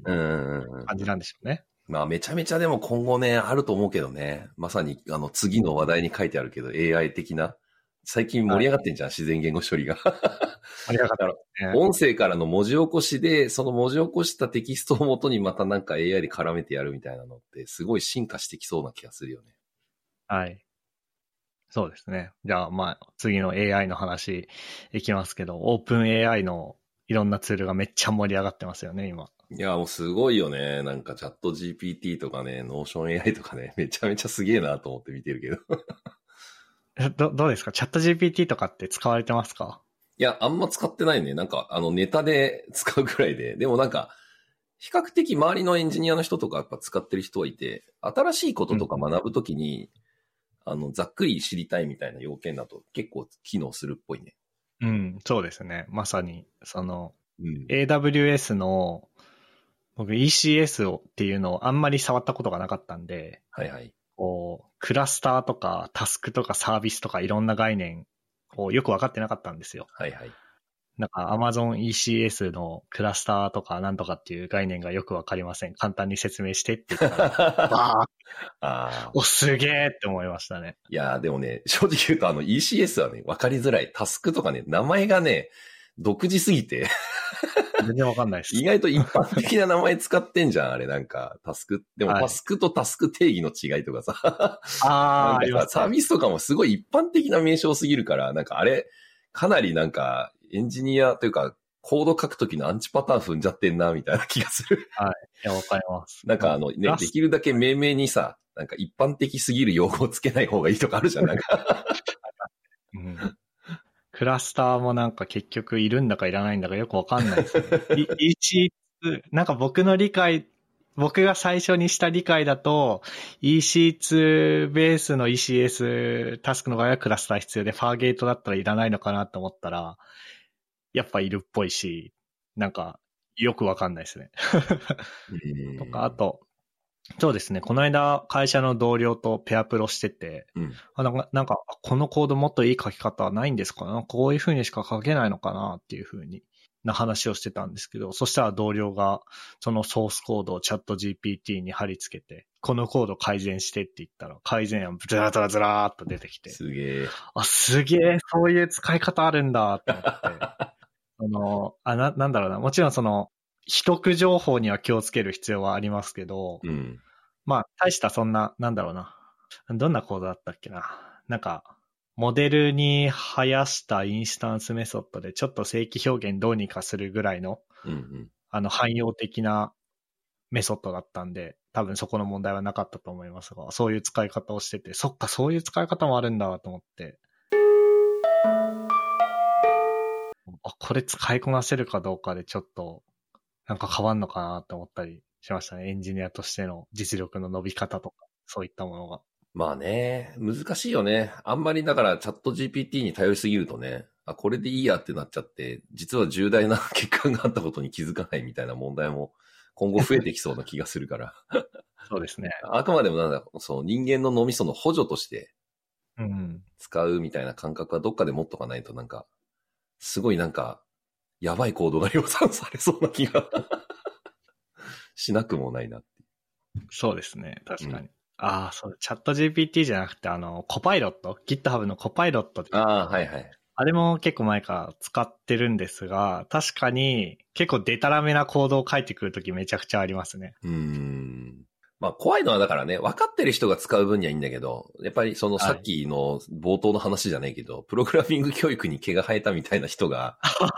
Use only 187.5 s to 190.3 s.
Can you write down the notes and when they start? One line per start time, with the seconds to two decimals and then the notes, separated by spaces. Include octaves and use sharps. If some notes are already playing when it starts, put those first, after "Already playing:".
187.52 G#4
188.24 E5
188.44 A3
188.90 D6
189.20 F5
189.63 A4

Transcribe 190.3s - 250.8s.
あ、これ使いこなせるかどうかでちょっと、なんか変わんのかなと思ったりしましたね。エンジニアとしての実力の伸び方とか、そういったものが。まあね、難しいよね。あんまりだからチャット GPT に頼りすぎるとね、あ、これでいいやってなっちゃって、実は重大な 欠陥があったことに気づかないみたいな問題も 今後増えてきそうな気がするから。そうですね。あくまでもなんだ、その人間の脳みその補助としてうん。使うみたいな感覚はどっかで持っとかないとなんか、すごいなんか、やばい行動が量産されそうな気がしなくもないなって。そうですね。確かに。うああ、そう、チャット GPT じゃなくて、あの、コパイロット ?GitHub のコパイロットああ、はいはい。あれも結構前から使ってるんですが、確かに結構デタラメなコードを書いてくるときめちゃくちゃありますね。うーん。まあ怖いのはだからね、分かってる人が使う分にはいいんだけど、やっぱりそのはいさっきの冒頭の話じゃないけど、 プログラミング教育に毛が生えたみたいな人が、